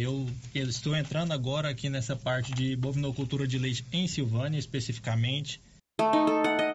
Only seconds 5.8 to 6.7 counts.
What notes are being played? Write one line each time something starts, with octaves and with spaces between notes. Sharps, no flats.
A3
D#4
A4
F#5
D#5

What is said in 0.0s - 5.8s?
eu, eu, estou entrando agora aqui nessa parte de bovinocultura de leite em Silvânia, especificamente.